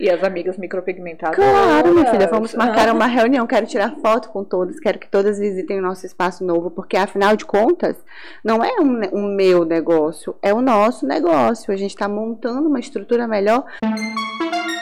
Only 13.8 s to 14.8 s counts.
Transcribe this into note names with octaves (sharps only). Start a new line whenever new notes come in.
A3
C7
C#6
E4
F5
A#6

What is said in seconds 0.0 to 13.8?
E as amigas micropigmentadas? Claro, minha filha, vamos marcar uma reunião. Quero tirar foto com todas, quero que todas visitem o nosso espaço novo, porque afinal de contas, não é um, um meu negócio, é o nosso negócio. A gente está montando uma estrutura melhor